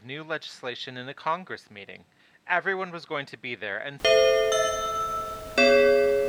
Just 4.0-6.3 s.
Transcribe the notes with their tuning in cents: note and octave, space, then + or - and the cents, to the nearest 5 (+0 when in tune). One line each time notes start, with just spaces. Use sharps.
A4 -10 C5 -5 E5 +0
D#5 +45 E6 +5
B3 +10 G#4 +0 C#5 +0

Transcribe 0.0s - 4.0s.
new legislation in a Congress meeting. Everyone was going to be there, and